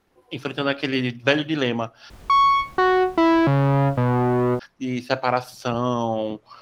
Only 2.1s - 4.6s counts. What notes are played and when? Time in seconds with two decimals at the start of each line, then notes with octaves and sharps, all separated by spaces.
2.30 C#6
2.78 F#4
3.18 E4
3.47 C#3
3.97 B2